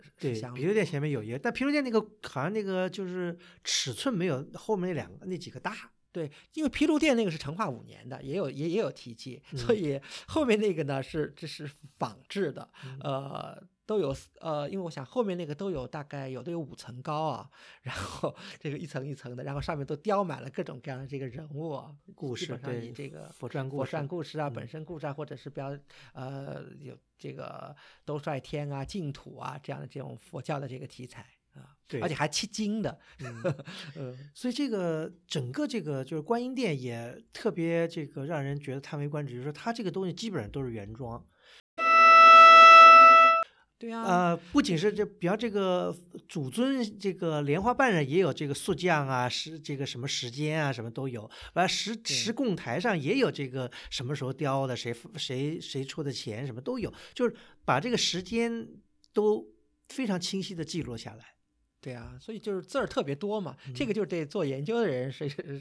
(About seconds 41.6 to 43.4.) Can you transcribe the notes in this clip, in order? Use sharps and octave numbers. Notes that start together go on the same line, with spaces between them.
E5